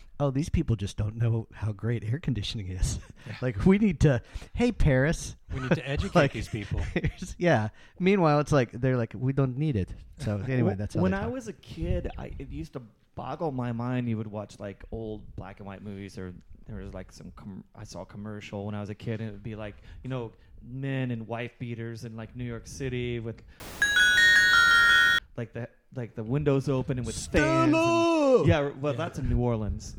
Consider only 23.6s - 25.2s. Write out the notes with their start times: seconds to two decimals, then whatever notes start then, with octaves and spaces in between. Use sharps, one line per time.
23.82 G#6
23.96 F#6
24.00 G#6
24.17 A#6
24.36 G#6
24.53 F6
24.71 F6
24.89 F#6